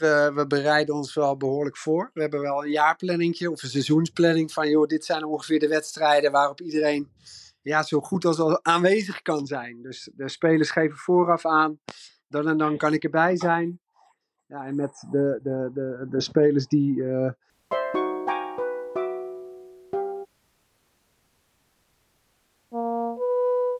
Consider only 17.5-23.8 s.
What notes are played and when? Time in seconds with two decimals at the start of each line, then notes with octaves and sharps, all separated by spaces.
17.71 C5 D5 E5 C6
17.94 D#4 F#4 C#6
18.27 F5 G5 G#5 A#5 C#6 D6
18.58 B4
18.96 F#4 E5 D6
19.93 G4 F5
22.74 A#3
23.19 B4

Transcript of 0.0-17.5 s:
We, we bereiden ons wel behoorlijk voor. We hebben wel een jaarplanningje of een seizoensplanning van, joh, dit zijn ongeveer de wedstrijden waarop iedereen ja, zo goed als aanwezig kan zijn. Dus de spelers geven vooraf aan, dan en dan kan ik erbij zijn. Ja, en met de, de, de, de spelers die uh,